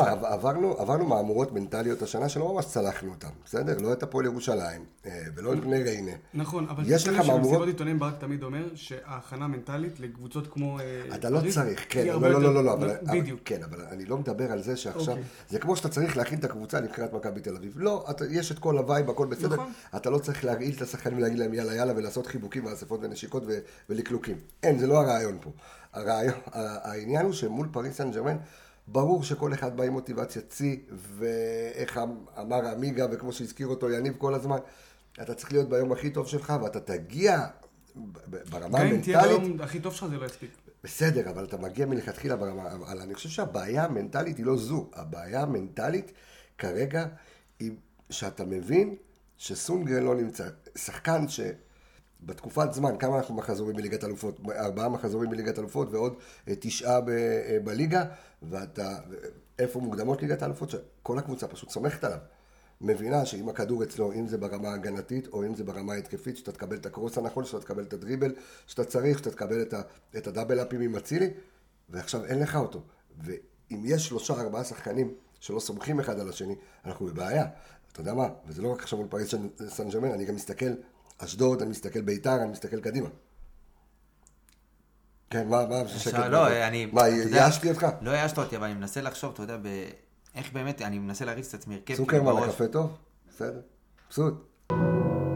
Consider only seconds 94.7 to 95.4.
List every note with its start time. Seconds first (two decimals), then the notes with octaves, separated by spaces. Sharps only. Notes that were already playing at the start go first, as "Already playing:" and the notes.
Already playing: A1 E2 B2 B4
94.80 F#3
94.97 F#1